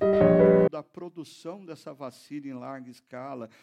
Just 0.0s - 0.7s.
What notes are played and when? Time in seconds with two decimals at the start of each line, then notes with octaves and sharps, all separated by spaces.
0.01 G3 D#5
0.13 D#5
0.20 A#1 C#5
0.39 G3 B4